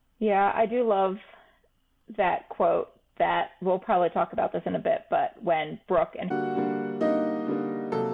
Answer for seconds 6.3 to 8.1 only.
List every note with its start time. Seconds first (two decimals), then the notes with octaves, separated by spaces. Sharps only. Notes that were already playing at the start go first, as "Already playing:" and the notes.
Already playing: D3 G3 A#3 F#4 F#5
6.55 D3 G3 A#3
7.01 D3 G3 A#3 D#4 D#5
7.47 D3 G3 A#3
7.92 C3 F#3 A#3 A4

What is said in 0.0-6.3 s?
Yeah, I do love that quote that we'll probably talk about this in a bit, but when Brooke and